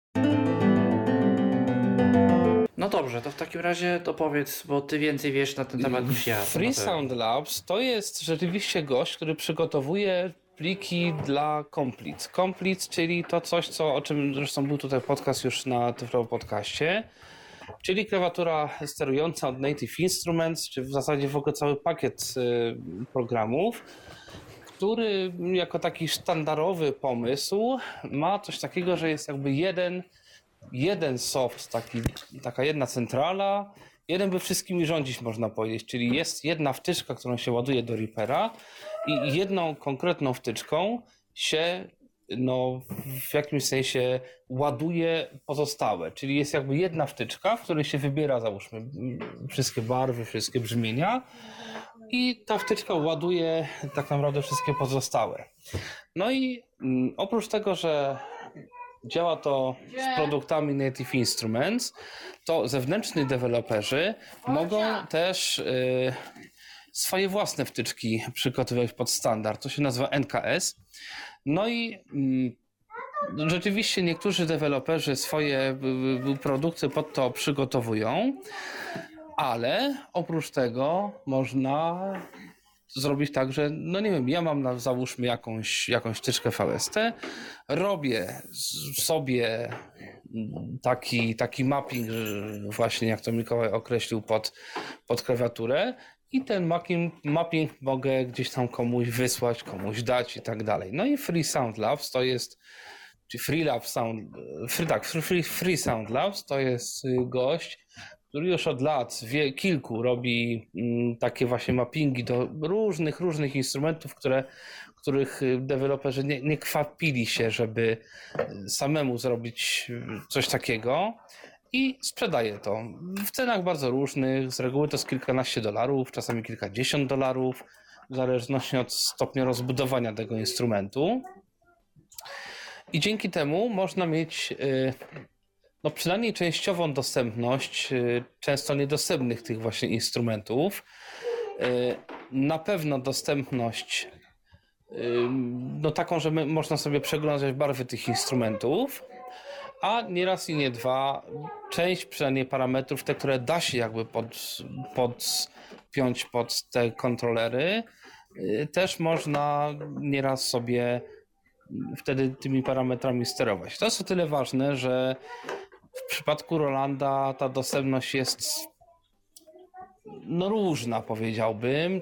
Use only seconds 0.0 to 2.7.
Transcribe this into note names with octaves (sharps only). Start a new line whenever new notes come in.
A2 C4
D4
A2 C4
E3
G3 B3
A2
A2
B2 C4
G3
G3
B2
B2
G3
G2 B3
G2
F3
A3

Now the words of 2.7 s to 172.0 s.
No dobrze, to w takim razie to powiedz, bo ty więcej wiesz na ten temat niż ja. Free Sound Labs to jest rzeczywiście gość, który przygotowuje pliki dla Complete. Complete, czyli to coś, co, o czym zresztą był tutaj podcast już na Tyflo Podcaście, czyli klawiatura sterująca od Native Instruments, czy w zasadzie w ogóle cały pakiet y, programów, który jako taki sztandarowy pomysł ma coś takiego, że jest jakby jeden, jeden soft, taki, taka jedna centrala, jeden by wszystkimi rządzić, można powiedzieć. Czyli jest jedna wtyczka, którą się ładuje do Reapera i jedną konkretną wtyczką się no, w jakimś sensie ładuje pozostałe. Czyli jest jakby jedna wtyczka, w której się wybiera, załóżmy, wszystkie barwy, wszystkie brzmienia i ta wtyczka ładuje tak naprawdę wszystkie pozostałe. No i mm, oprócz tego, że działa to z produktami Native Instruments, to zewnętrzni deweloperzy mogą też y, swoje własne wtyczki przygotowywać pod standard. To się nazywa NKS. No i y, rzeczywiście niektórzy deweloperzy swoje y, produkty pod to przygotowują, ale oprócz tego można zrobić tak, że no nie wiem, ja mam na, załóżmy jakąś, jakąś tyczkę VST, robię sobie taki, taki mapping, właśnie jak to Mikołaj określił pod, pod klawiaturę i ten mapping, mapping mogę gdzieś tam komuś wysłać, komuś dać i tak dalej. No i Free Sound Labs to jest czy Free Lab Sound, free, tak, free, free Sound Labs to jest gość, który już od lat, wie, kilku, robi mm, takie właśnie mappingi do różnych, różnych instrumentów, które, których deweloperzy nie, nie kwapili się, żeby samemu zrobić coś takiego i sprzedaje to w cenach bardzo różnych. Z reguły to jest kilkanaście dolarów, czasami kilkadziesiąt dolarów, w zależności od stopnia rozbudowania tego instrumentu. I dzięki temu można mieć y, no przynajmniej częściową dostępność y, często niedostępnych tych właśnie instrumentów. Y, na pewno dostępność y, no taką, że można sobie przeglądać barwy tych instrumentów, a nieraz i nie dwa, część przynajmniej parametrów, te, które da się jakby pod, podpiąć pod te kontrolery, też można nieraz sobie wtedy tymi parametrami sterować. To jest o tyle ważne, że w przypadku Rolanda ta dostępność jest no różna, powiedziałbym.